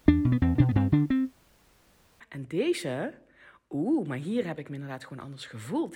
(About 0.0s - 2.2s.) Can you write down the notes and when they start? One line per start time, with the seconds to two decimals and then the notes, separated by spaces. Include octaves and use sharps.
0.08 E2 D4
0.25 B2
0.32 B3
0.42 E2 C4
0.58 B2 D4
0.69 B3
0.75 G2 C4
0.92 D3 D4
1.10 C4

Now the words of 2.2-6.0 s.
En deze Oeh, maar hier heb ik me inderdaad gewoon anders gevoeld.